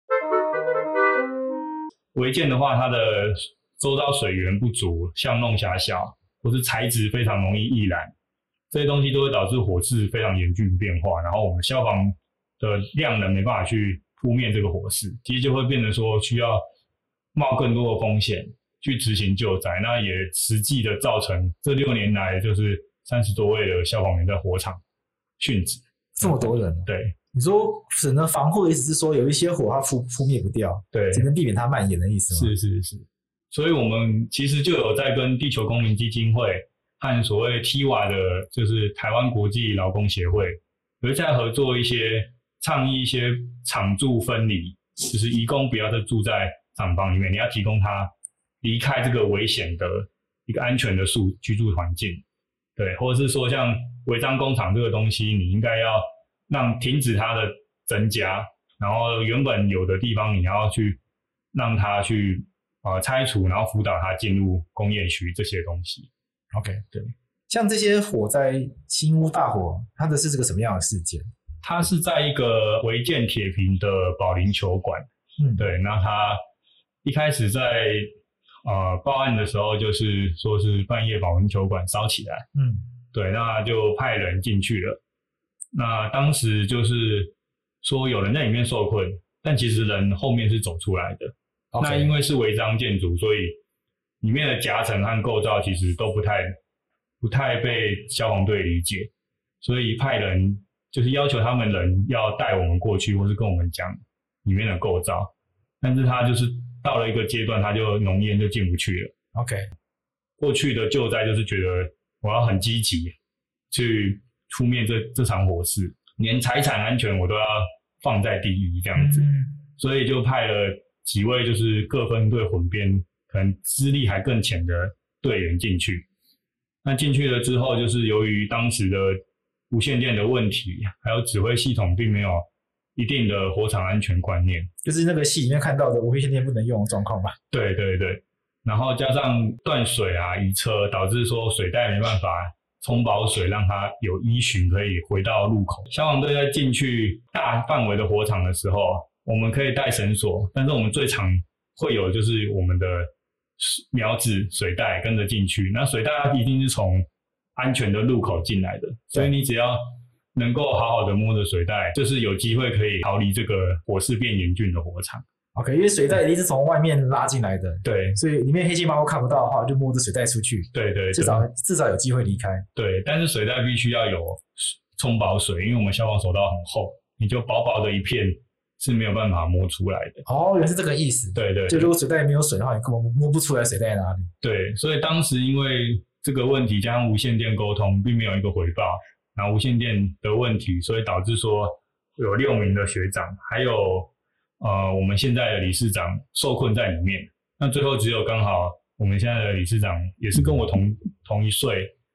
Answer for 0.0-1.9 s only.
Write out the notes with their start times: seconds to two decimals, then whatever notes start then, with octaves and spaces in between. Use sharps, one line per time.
0.10 A4 C5
0.20 D#4
0.31 F#4 A4
0.53 D#3 G4 B4
0.66 B4
0.73 A4 C5
0.84 D#4
0.94 G4 B4
1.16 C4
1.47 D#4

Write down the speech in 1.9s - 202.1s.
违建的话，它的周遭水源不足、巷弄狭小，或是材质非常容易易燃，这些东西都会导致火势非常严峻变化。然后我们消防的量能没办法去扑灭这个火势，其实就会变成说需要冒更多的风险去执行救灾。那也实际的造成这六年来就是三十多位的消防员在火场殉职，这么多人。对，你说只能防护的意思是说有一些火它扑扑灭不掉，对，只能避免它蔓延的意思吗？是是是。所以我们其实就有在跟地球公民基金会 和所谓 TIWA 的，就是台湾国际劳工协会，有在合作一些倡议一些厂住分离，就是移工不要再住在厂房里面，你要提供他离开这个危险的一个安全的住居住环境，对，或者是说像违章工厂这个东西，你应该要让停止它的增加，然后原本有的地方你要去让它去。啊、呃，拆除，然后辅导它进入工业区这些东西。OK，对，像这些火灾，新屋大火，它的是这个什么样的事件？它是在一个违建铁皮的保龄球馆。嗯，对。那它一开始在呃报案的时候，就是说是半夜保龄球馆烧起来。嗯，对。那就派人进去了。那当时就是说有人在里面受困，但其实人后面是走出来的。那因为是违章建筑，所以里面的夹层和构造其实都不太不太被消防队理解，所以派人就是要求他们人要带我们过去，或是跟我们讲里面的构造。但是他就是到了一个阶段，他就浓烟就进不去了。OK，过去的救灾就是觉得我要很积极去出面这这场火势，连财产安全我都要放在第一这样子，嗯、所以就派了。几位就是各分队混编，可能资历还更浅的队员进去。那进去了之后，就是由于当时的无线电的问题，还有指挥系统并没有一定的火场安全观念，就是那个戏里面看到的无线电不能用的状况吧？对对对。然后加上断水啊、移车，导致说水带没办法冲饱水，让它有依循可以回到路口。消防队在进去大范围的火场的时候。我们可以带绳索，但是我们最常会有就是我们的苗子水带跟着进去。那水带一定是从安全的入口进来的，所以你只要能够好好的摸着水袋，就是有机会可以逃离这个火势变严峻的火场。OK，因为水袋一定是从外面拉进来的，对，所以里面黑漆麻乌看不到的话，就摸着水袋出去，对对，对，至少至少有机会离开。对，但是水袋必须要有冲饱水，因为我们消防手道很厚，你就薄薄的一片。是没有办法摸出来的哦，原来是这个意思。对，对对，就如果水袋没有水的话，你根本摸不出来水袋在哪里。对，所以当时因为这个问题加上无线电沟通，并没有一个回报，然后无线电的问题，所以导致说有六名的学长，还有呃我们现在的理事长受困在里面。那最后只有刚好我们现在的理事长也是跟我同同一岁，